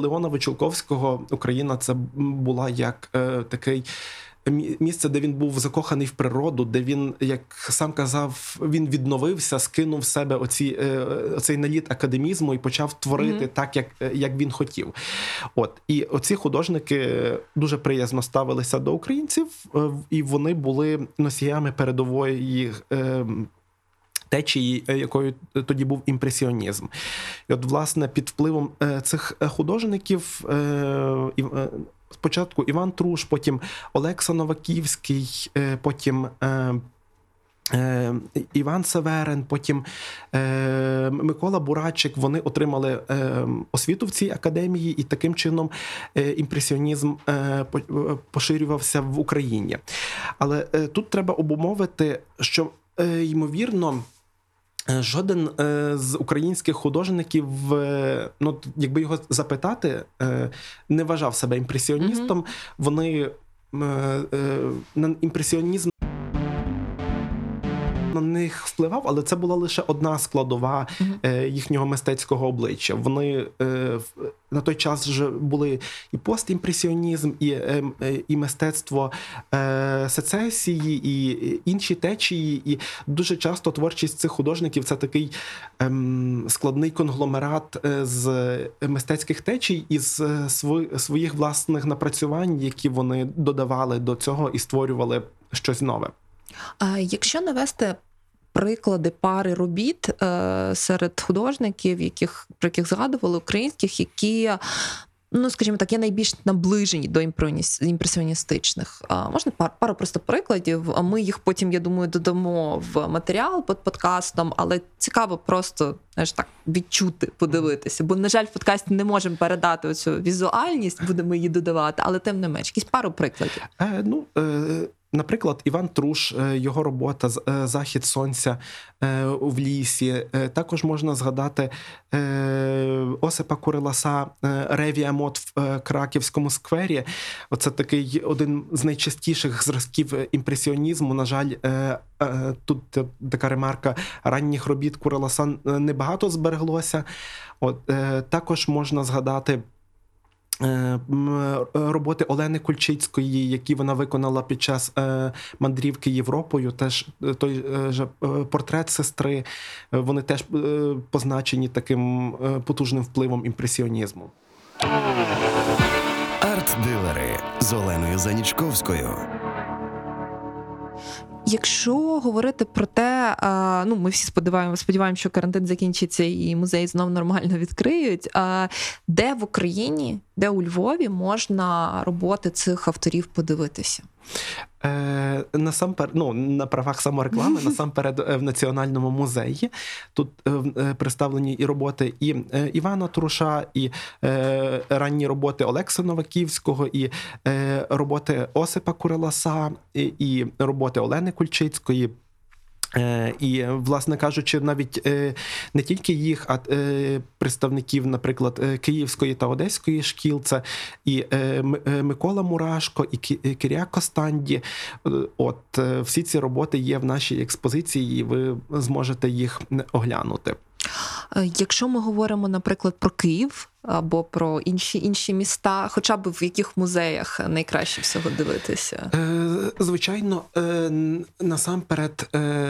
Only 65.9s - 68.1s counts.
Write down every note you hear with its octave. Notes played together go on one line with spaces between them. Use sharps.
G1 A#3
F2 D3 D4
A#3
G1 C4
A#3
F2 D3
A3
G1 A3
F2 D3 G3
G3
C3 F3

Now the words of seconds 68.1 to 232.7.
на них впливав, але це була лише одна складова е, їхнього мистецького обличчя. Вони е, на той час вже були і постімпресіонізм, і, е, е, і мистецтво е, сецесії, і інші течії. І дуже часто творчість цих художників це такий ем, складний конгломерат е, з мистецьких течій і з е, своїх власних напрацювань, які вони додавали до цього і створювали щось нове. А якщо навести приклади пари робіт е, серед художників, яких про яких згадували українських, які. Ну, скажімо так, є найбільш наближені до імпресіоністичних. А, можна пар, пару просто прикладів. А ми їх потім, я думаю, додамо в матеріал під подкастом, але цікаво просто знаєш, так відчути, подивитися. Бо, на жаль, в подкасті не можемо передати оцю візуальність, будемо її додавати, але тим не менш, якісь пару прикладів. Е, ну, е, Наприклад, Іван Труш, е, його робота е, Захід Сонця е, в лісі. Також можна згадати Осипа Куриласа Ревія Мод в Краківському сквері. Оце такий один з найчастіших зразків імпресіонізму. На жаль, тут така ремарка ранніх робіт Куриласа небагато збереглося. От Також можна згадати. Е, е, роботи Олени Кульчицької, які вона виконала під час е, мандрівки Європою, теж той же портрет сестри, вони теж позначені таким потужним впливом імпресіонізму. Арт-дилери з Оленою Занічковською. Якщо говорити про те, ну ми всі сподіваємося, сподіваємося, що карантин закінчиться і музей знов нормально відкриють. Де в Україні, де у Львові можна роботи цих авторів подивитися? Е, Насамперед, ну, на правах самореклами, насамперед е, в Національному музеї. Тут е, е, представлені і роботи і е, Івана Труша, і е, ранні роботи Олекса Новаківського, і е, роботи Осипа Куреласа, і, і роботи Олени Кульчицької. Е, і, власне кажучи, навіть е, не тільки їх, а е, представників, наприклад, Київської та Одеської шкіл, це і Микола Мурашко, і Киряк Костанді. От всі ці роботи є в нашій експозиції, і ви зможете їх оглянути. Е, якщо ми говоримо, наприклад, про Київ або про інші інші міста, хоча б в яких музеях найкраще всього дивитися? Е, звичайно, е, насамперед,